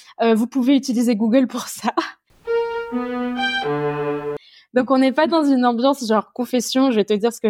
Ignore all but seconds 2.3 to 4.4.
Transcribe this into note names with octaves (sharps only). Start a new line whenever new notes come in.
A#4
B3
G5
D3